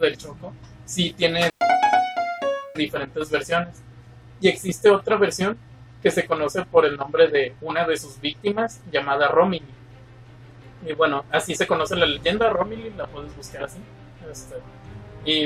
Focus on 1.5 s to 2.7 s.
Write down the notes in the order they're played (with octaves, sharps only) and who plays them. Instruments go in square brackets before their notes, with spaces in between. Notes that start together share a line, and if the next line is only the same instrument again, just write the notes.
[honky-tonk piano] F5
F#5
G#5
F#5
F5
C#5